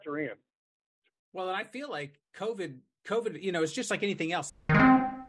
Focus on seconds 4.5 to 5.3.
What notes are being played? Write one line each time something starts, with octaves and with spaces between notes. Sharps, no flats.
D#3
G#3
C4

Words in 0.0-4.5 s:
they're in. Well, and I feel like COVID, COVID, you know, it's just like anything else.